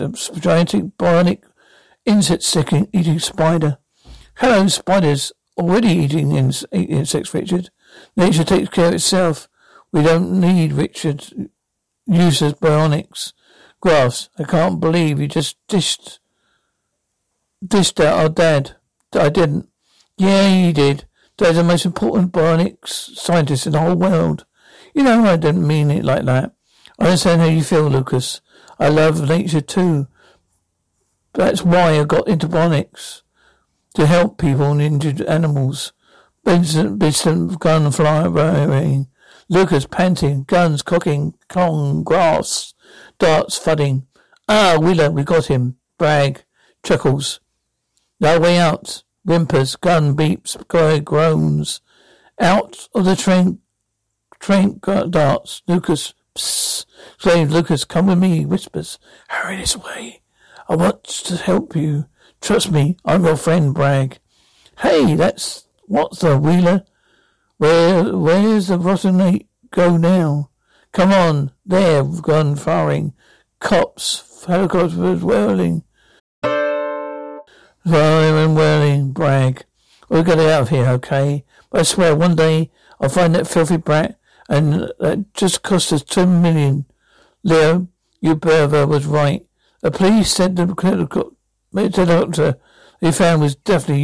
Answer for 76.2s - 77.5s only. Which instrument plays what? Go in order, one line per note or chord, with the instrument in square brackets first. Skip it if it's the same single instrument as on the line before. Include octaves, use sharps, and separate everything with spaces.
[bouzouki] D4 A4 C5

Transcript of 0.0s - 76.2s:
a gigantic bionic insect sticking eating spider. Hello, spiders already eating insects, Richard. Nature takes care of itself. We don't need Richard uses bionics. Grass, I can't believe you just dished dished out our dad. I didn't. Yeah, you did. Dad's the most important bionics scientists in the whole world. You know, I didn't mean it like that. I understand how you feel, Lucas. I love nature too. That's why I got into bionics. To help people and injured animals. Vincent, Vincent, gun flying. Lucas panting, guns cocking, Kong, grass, darts thudding. Ah, Wheeler, we got him. Brag, chuckles. No way out. Whimpers, gun beeps, groans. Out of the train, train darts. Lucas, psst. Exclaims Lucas, come with me, whispers. Hurry this way. I want to help you. Trust me, I'm your friend, Bragg. Hey, that's, what's the Wheeler? Where, where's the rotten go now? Come on, there, gun firing. Cops, helicopters whirling.